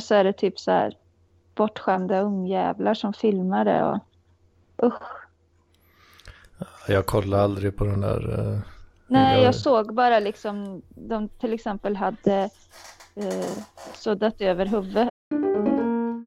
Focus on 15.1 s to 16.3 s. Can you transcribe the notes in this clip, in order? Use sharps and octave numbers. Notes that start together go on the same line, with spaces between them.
D4
G4
G#3
C#4
A#3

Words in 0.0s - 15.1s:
och så är det typ så här bortskämda ungjävlar som filmar det och usch. Jag kollar aldrig på den där. eh, Nej, jag- jag såg bara liksom de till exempel hade eh, suddat över huvudet